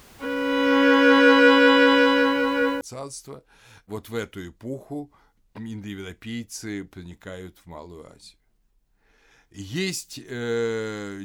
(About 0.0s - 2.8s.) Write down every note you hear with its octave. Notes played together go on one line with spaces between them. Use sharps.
C#4 B4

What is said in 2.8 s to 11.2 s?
царства, вот в эту эпоху индоевропейцы проникают в Малую Азию. Есть э,